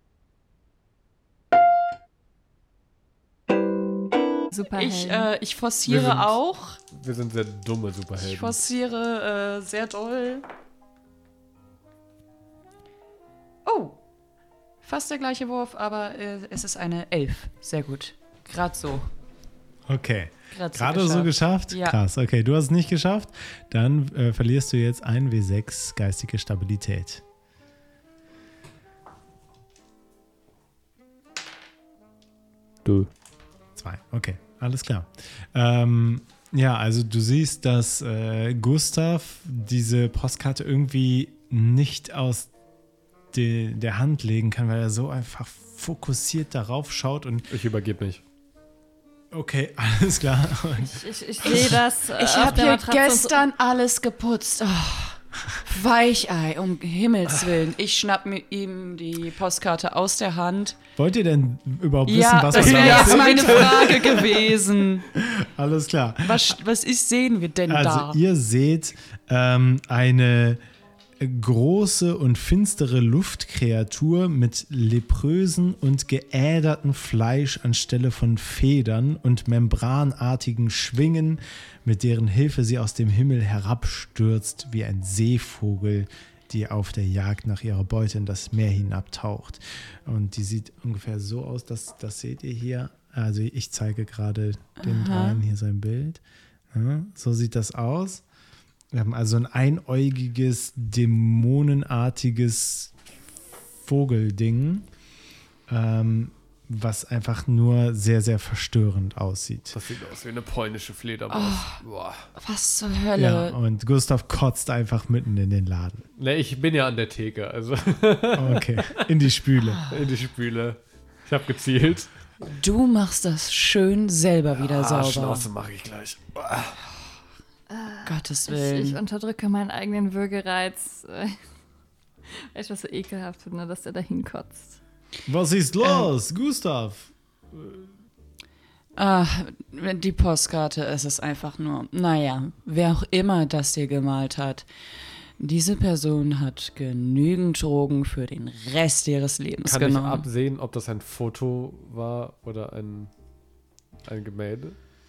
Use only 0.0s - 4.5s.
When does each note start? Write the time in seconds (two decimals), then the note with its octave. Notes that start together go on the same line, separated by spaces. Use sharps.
1.52 F5
3.49 G3 E4 G4 B4 C5
4.12 C4 D4 E4 A#4 B4 F#5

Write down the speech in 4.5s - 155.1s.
Superhelden. Ich, äh, ich Wir forciere sind- auch. Wir sind sehr dumme Ich Superhelden. forciere äh, sehr doll. Oh, fast der gleiche Wurf, aber äh, es ist eine 11. Sehr gut. Gerade so. Okay. Grad so Gerade so geschafft? Ja. Krass. Okay, du hast es nicht geschafft. Dann äh, verlierst du jetzt ein W6 geistige Stabilität. Du. Zwei. Okay, alles klar. Ähm, ja, also du siehst, dass äh, Gustav diese Postkarte irgendwie nicht aus de der Hand legen kann, weil er so einfach fokussiert darauf schaut und Ich übergebe mich. Okay, alles klar. Ich ich, ich sehe das. äh, Ich habe hier Matratze und so- gestern alles geputzt. Oh, Weichei, um Himmels Willen. Ich schnapp mir ihm die Postkarte aus der Hand. wollt ihr denn überhaupt wissen, Ja, was das wäre da jetzt sieht? meine Frage gewesen. Alles klar. Was, was ist, sehen wir denn Also da? ihr seht ähm, eine große und finstere Luftkreatur mit leprösen und geäderten Fleisch anstelle von Federn und membranartigen Schwingen, mit deren Hilfe sie aus dem Himmel herabstürzt wie ein Seevogel, die auf der Jagd nach ihrer Beute in das Meer hinabtaucht. Und die sieht ungefähr so aus, dass das seht ihr hier. Also ich zeige gerade den dreien hier sein Bild. Ja, so sieht das aus. Wir haben also ein einäugiges, dämonenartiges Vogelding, ähm, was einfach nur sehr, sehr verstörend aussieht. Das sieht aus wie eine polnische Fledermaus. Boah. Was zur Ja, Hölle? und Gustav kotzt einfach mitten in den Laden. Ne, ich bin ja an der Theke, also Okay, in die Spüle. in die Spüle. Ich habe gezielt. Du machst das schön selber wieder Ah, sauber. Schnauze mache ich gleich. Gottes Ich, Willen. ich unterdrücke meinen eigenen Würgereiz. äh, Weil ich was so ekelhaft finde, dass der da hinkotzt. Was ist los, Gustav? Ah, die Postkarte ist es einfach nur. Naja, wer auch immer das hier gemalt hat. Diese Person hat genügend Drogen für den Rest ihres Lebens Kann ich genommen. absehen, ob das ein Foto war oder ein, ein Gemälde?